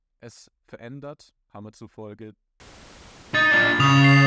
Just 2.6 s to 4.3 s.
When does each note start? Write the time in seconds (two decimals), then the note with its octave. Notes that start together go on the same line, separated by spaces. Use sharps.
3.35 D#4 D#5 A6
3.52 D4 F4
3.80 C#3 D#6 F7
4.04 C7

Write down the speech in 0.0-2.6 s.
Es verändert, Hammer zufolge,